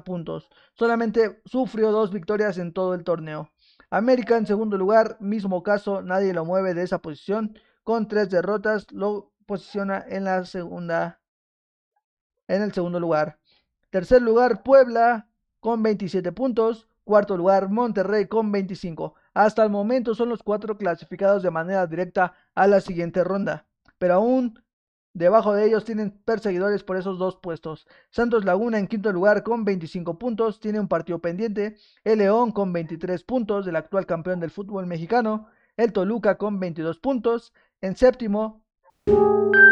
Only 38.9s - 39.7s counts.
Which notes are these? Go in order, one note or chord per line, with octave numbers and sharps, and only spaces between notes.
A3 G4 G#4
G6